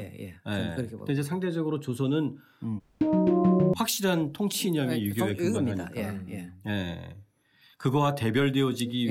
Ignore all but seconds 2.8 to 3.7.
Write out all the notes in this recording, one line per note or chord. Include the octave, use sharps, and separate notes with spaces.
D#4
F#3
F4
F#3
D#3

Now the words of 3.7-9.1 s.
확실한 통치 이념이 네, 유교에 근거하니까. 예, 예. 예. 그거와 대별되어지기 예.